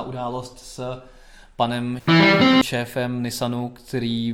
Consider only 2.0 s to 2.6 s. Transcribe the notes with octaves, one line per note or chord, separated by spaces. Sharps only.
E3
G3
C4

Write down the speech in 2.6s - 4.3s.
šéfem Nissanu, který